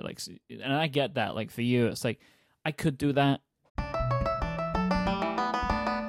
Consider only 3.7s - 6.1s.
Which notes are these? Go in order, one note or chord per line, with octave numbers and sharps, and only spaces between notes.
C#3 D4
E5
B2
C#5
D3 E5
E3 D4
E5
F#3 A4
B3 D4
G3 A3
E3
B3
B3
G3
A3 D4
B3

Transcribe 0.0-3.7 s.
Like, and I get that. Like for you, it's like I could do that.